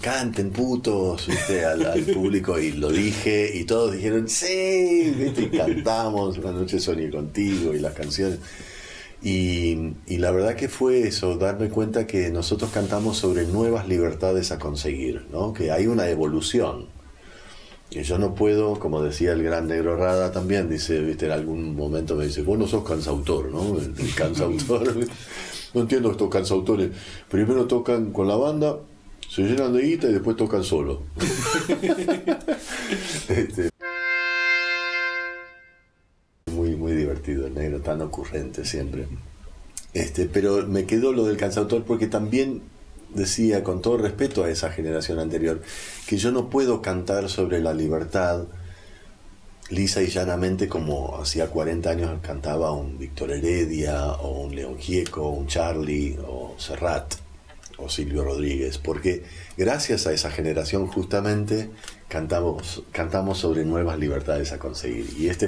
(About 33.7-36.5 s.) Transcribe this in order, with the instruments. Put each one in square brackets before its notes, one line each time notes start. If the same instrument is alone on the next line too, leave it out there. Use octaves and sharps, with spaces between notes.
[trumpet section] F4 C5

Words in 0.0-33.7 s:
canten putos, viste, al, al, público y lo dije y todos dijeron sí, viste, y cantamos una noche soñé contigo y las canciones. Y, y, la verdad que fue eso, darme cuenta que nosotros cantamos sobre nuevas libertades a conseguir, ¿no? que hay una evolución. que yo no puedo, como decía el gran negro Rada también, dice, viste, en algún momento me dice, vos no sos cansautor, ¿no? El, el cansautor. no entiendo estos cansautores. Primero tocan con la banda, se llenan de guita y después tocan solo. este,